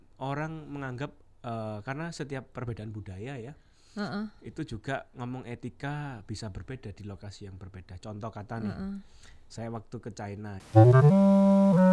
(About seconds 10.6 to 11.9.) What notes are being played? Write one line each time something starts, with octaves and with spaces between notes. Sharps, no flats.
A2
B2
C3
D3
G3
E3
F#3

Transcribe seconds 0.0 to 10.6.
orang menganggap eh, karena setiap perbedaan budaya ya Heeh. itu juga ngomong etika bisa berbeda di lokasi yang berbeda. Contoh kata nih, saya waktu ke China